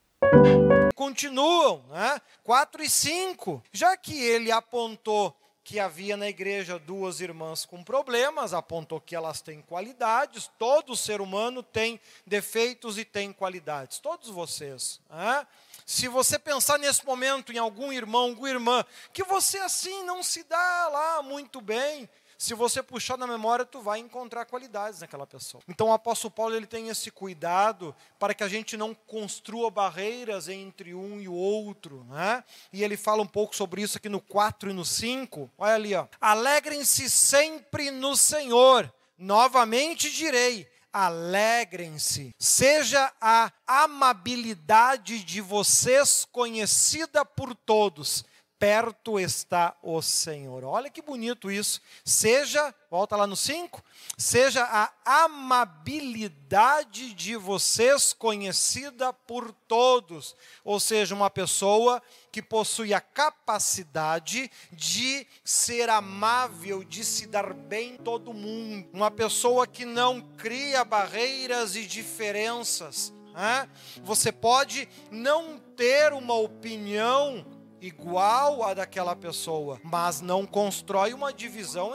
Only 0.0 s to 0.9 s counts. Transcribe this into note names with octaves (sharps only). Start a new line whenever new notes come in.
C#5
D2 D3 G3 B3 B4
C#5